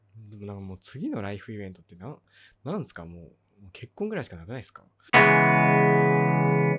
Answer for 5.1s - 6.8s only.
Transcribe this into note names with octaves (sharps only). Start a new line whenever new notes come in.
C#3 E3 G#3 B3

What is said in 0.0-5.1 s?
うん、でもなんかもう次のライフイベントってなん、なんですか？もう、もう結婚ぐらいしかなくないですか